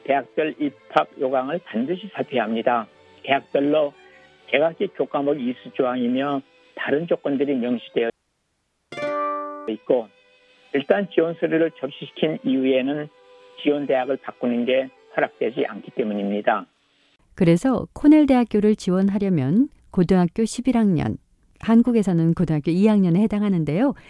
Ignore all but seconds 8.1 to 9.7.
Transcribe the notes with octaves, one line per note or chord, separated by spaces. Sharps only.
D4 G4 D5 F5